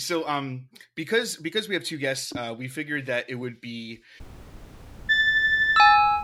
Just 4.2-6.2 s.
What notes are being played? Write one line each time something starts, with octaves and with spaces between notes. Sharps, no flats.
A6
G#5 E6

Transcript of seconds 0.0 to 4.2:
So, um, because because we have two guests, uh, we figured that it would be